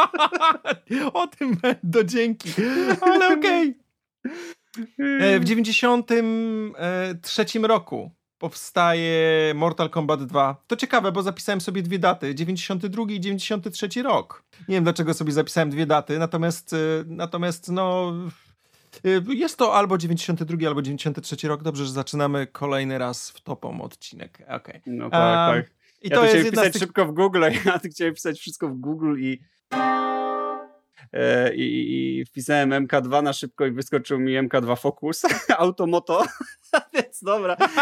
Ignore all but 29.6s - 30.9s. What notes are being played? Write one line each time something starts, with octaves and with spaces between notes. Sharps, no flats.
C4 D4 D#4 G#4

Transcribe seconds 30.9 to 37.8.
e, i, i wpisałem MK2 na szybko i wyskoczył mi MK2 Focus, Automoto, więc dobra,